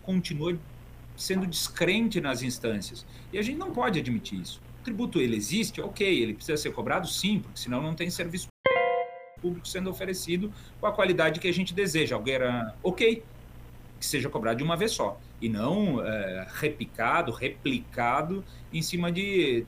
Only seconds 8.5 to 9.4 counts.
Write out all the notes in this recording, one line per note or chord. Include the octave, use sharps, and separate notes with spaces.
B4 C5 F5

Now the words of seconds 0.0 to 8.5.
continua sendo descrente nas instâncias. E a gente não pode admitir isso. O tributo ele existe, ok, ele precisa ser cobrado, sim, porque senão não tem serviço